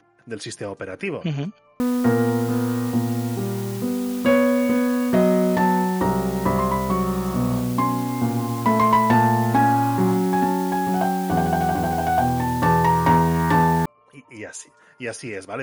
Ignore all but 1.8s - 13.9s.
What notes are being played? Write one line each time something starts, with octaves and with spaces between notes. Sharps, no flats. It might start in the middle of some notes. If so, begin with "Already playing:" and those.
Already playing: B3
A#2 A#4
B3
A#2
G3
B3
B3 C#5
B3
F#3 D#5
F#3 A5
C2 A#5
C2 B5
C6
B5
F#3 C#6
B2
C#4 C6
A#2
A3 B5
C6
B5
A#2 A5
C#4 G#5
F#3
G#5
C#4 A5
G#5
F#3
F#5
G5
E2 F#5
G5
F#5
G5
F#5
G5
E2 F#5
G5
F#5
G5
F#5
B2 G5
A5
E2 A5
A#5
E2 A#5
E2 A5